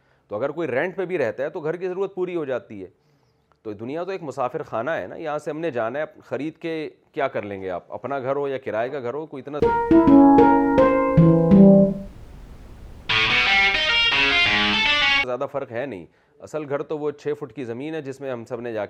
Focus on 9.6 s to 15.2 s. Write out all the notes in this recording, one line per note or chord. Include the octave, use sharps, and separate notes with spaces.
A#4
E4
C#4
A#4
C5
E3
G3
A2
B2
G3
D#4
A#4
C#3
F4
G#2
A4
D4
C#4